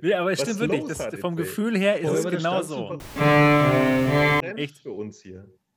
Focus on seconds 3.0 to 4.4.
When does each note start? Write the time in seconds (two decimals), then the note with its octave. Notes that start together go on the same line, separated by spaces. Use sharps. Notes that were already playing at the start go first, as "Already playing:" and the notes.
3.17 D3
3.63 C3
4.09 D3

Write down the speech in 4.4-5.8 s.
Echt, für uns hier.